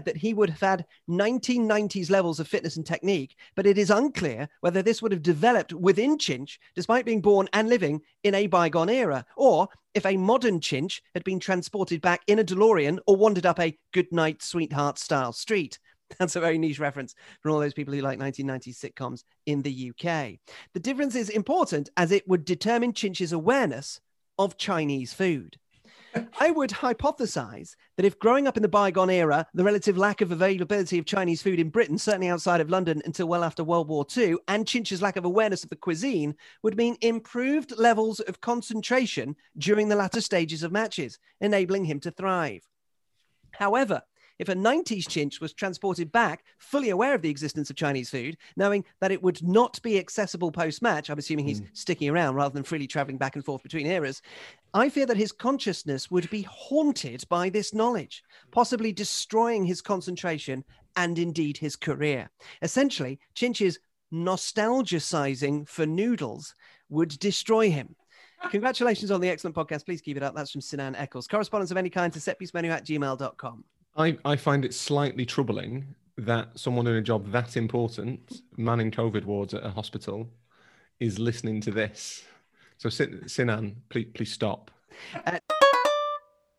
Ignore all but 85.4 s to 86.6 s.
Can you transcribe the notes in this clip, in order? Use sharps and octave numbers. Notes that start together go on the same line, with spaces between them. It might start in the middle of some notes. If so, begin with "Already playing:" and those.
D#5
C#5
B4
D5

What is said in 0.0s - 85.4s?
that he would have had 1990s levels of fitness and technique, but it is unclear whether this would have developed within Chinch despite being born and living in a bygone era, or if a modern Chinch had been transported back in a DeLorean or wandered up a good night, sweetheart style street. That's a very niche reference for all those people who like 1990s sitcoms in the UK. The difference is important as it would determine Chinch's awareness of Chinese food. I would hypothesize that if growing up in the bygone era, the relative lack of availability of Chinese food in Britain, certainly outside of London until well after World War II, and Chinch's lack of awareness of the cuisine would mean improved levels of concentration during the latter stages of matches, enabling him to thrive. However, if a 90s chinch was transported back, fully aware of the existence of Chinese food, knowing that it would not be accessible post match, I'm assuming he's hmm. sticking around rather than freely traveling back and forth between eras, I fear that his consciousness would be haunted by this knowledge, possibly destroying his concentration and indeed his career. Essentially, Chinch's nostalgicizing for noodles would destroy him. Congratulations on the excellent podcast. Please keep it up. That's from Sinan Eccles. Correspondence of any kind to setpiecemenu at gmail.com. I, I find it slightly troubling that someone doing a job that important, manning COVID wards at a hospital, is listening to this. So, Sin- Sinan, please, please stop. Uh,